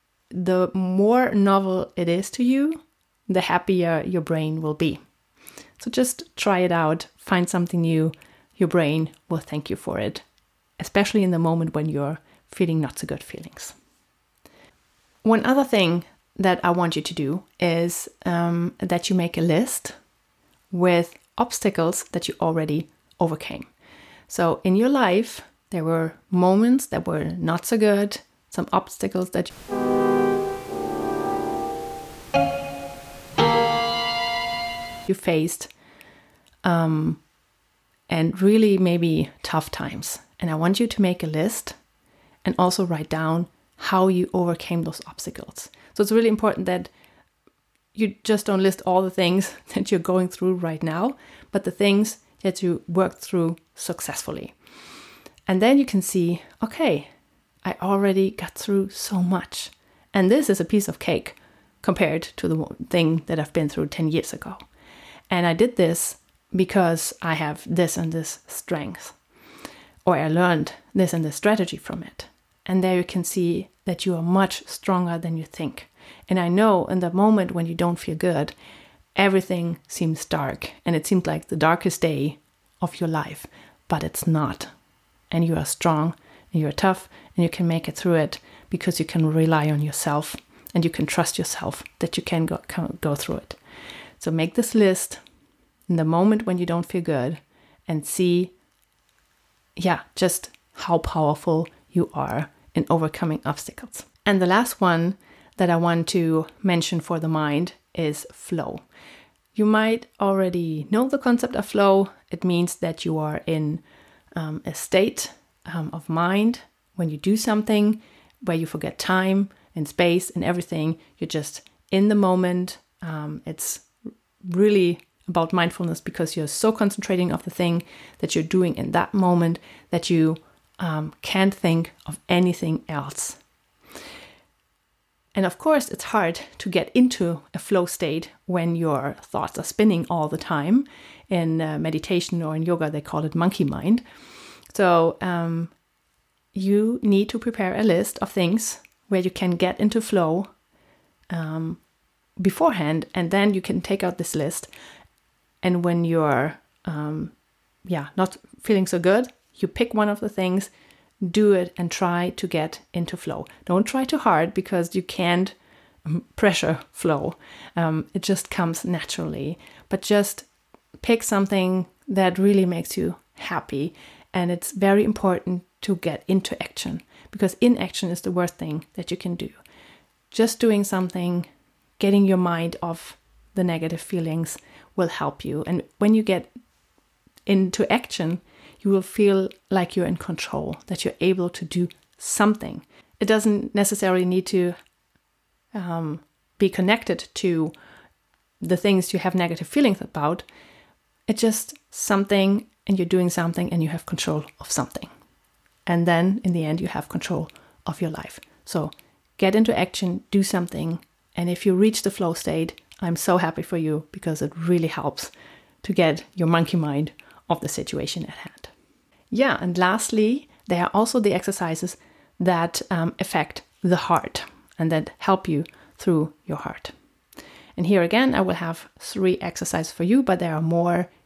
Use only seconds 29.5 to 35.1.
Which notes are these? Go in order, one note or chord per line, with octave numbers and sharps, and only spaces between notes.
B2 D#3 G#3 B3 F#4 G4
A2 D3 A#3 F#4 G4
C#4 F5
A#3 G4 A4 A#4 F5 B5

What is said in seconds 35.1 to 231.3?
you faced, um, and really maybe tough times. And I want you to make a list and also write down how you overcame those obstacles. So it's really important that you just don't list all the things that you're going through right now, but the things that you worked through successfully. And then you can see, okay, I already got through so much. And this is a piece of cake compared to the thing that I've been through 10 years ago. And I did this because I have this and this strength, or I learned this and this strategy from it. And there you can see that you are much stronger than you think. And I know in the moment when you don't feel good, everything seems dark and it seems like the darkest day of your life, but it's not. And you are strong and you're tough and you can make it through it because you can rely on yourself and you can trust yourself that you can go, go through it. So make this list in the moment when you don't feel good and see, yeah, just how powerful you are in overcoming obstacles. And the last one that I want to mention for the mind is flow. You might already know the concept of flow. It means that you are in um, a state um, of mind when you do something where you forget time and space and everything. You're just in the moment. Um, it's really about mindfulness because you're so concentrating of the thing that you're doing in that moment that you um, can't think of anything else. And of course, it's hard to get into a flow state when your thoughts are spinning all the time. In uh, meditation or in yoga, they call it monkey mind. So, um, you need to prepare a list of things where you can get into flow um, beforehand, and then you can take out this list. And when you're, um, yeah, not feeling so good, you pick one of the things do it and try to get into flow. Don't try too hard because you can't um, pressure flow. Um, it just comes naturally. But just pick something that really makes you happy. And it's very important to get into action because inaction is the worst thing that you can do. Just doing something, getting your mind off the negative feelings will help you. And when you get into action, you will feel like you're in control, that you're able to do something. It doesn't necessarily need to um, be connected to the things you have negative feelings about. It's just something, and you're doing something, and you have control of something. And then in the end, you have control of your life. So get into action, do something. And if you reach the flow state, I'm so happy for you because it really helps to get your monkey mind off the situation at hand. Yeah, and lastly, there are also the exercises that um, affect the heart and that help you through your heart. And here again, I will have three exercises for you, but there are more